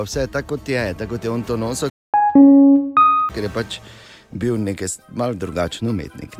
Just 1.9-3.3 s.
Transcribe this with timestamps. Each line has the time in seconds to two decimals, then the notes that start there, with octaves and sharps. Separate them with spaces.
2.14 G#5
2.35 C#4
2.97 D#6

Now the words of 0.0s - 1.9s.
vse tako kot je, tako kot je on to nosil,